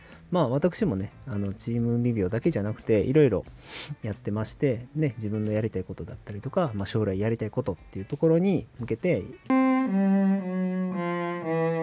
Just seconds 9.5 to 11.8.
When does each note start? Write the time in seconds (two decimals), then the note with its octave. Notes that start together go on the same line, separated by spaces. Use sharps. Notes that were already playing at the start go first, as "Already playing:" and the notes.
Already playing: C4
9.90 G3
10.42 F#3
10.94 F3
11.45 E3